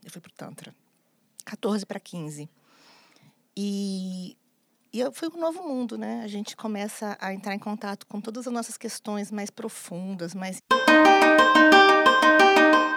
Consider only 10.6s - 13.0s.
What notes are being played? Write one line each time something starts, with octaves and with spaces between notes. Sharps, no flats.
C5
D#4
G4
D#4
C5
D#4
G4
D#4
C5
D#4
G4
D#4
C5